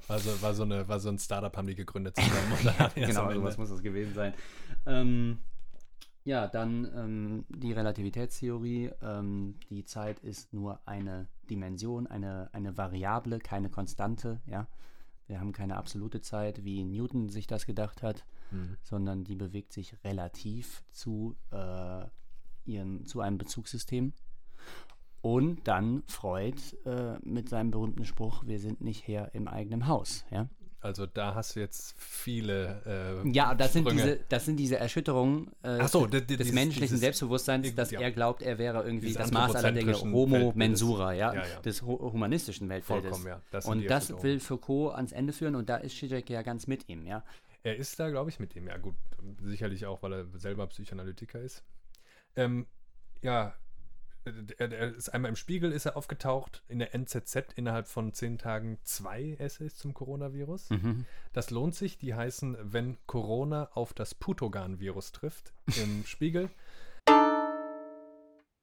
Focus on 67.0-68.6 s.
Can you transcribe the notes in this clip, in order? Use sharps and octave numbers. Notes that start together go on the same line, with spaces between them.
D4 D#4 A4